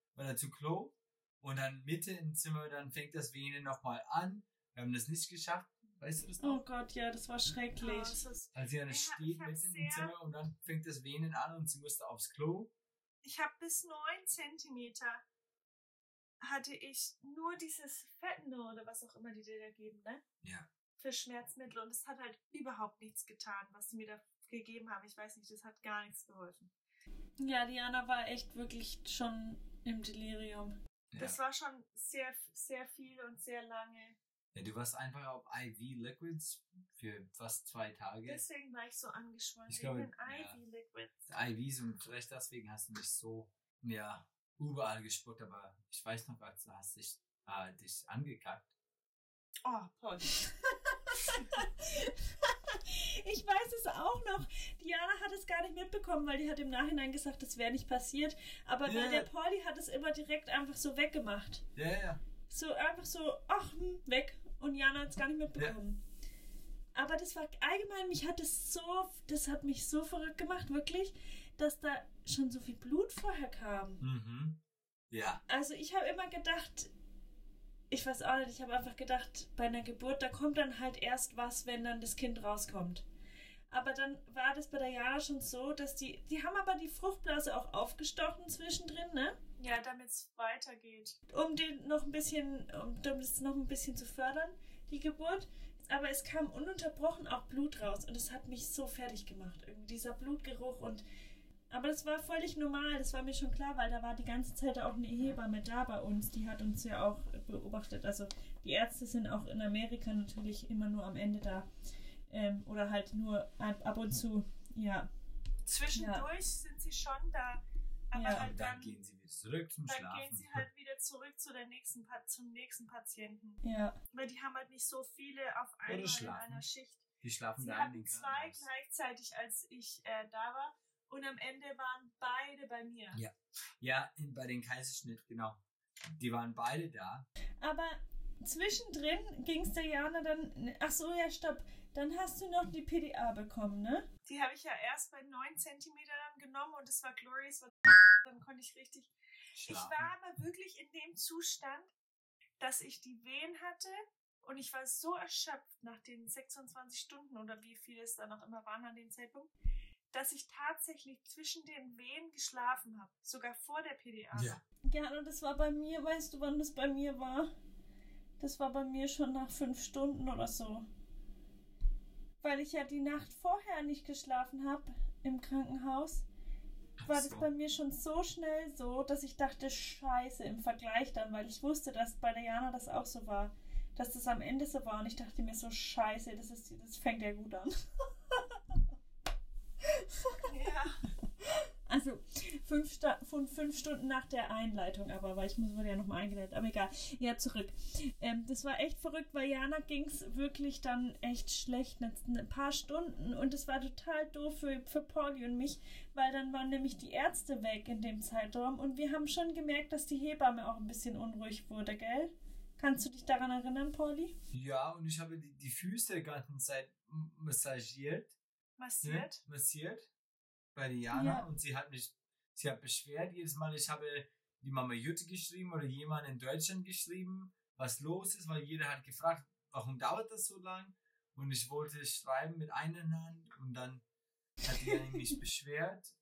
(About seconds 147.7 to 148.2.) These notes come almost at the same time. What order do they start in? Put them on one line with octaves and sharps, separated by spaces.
A#6 F#6 G#6